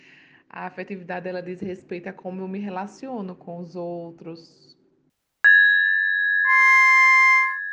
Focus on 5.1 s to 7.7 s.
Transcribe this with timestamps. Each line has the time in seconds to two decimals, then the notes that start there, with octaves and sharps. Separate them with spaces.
5.44 G#6 A6
6.47 C6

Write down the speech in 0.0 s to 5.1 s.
A afetividade ela diz respeito a como eu me relaciono com os outros,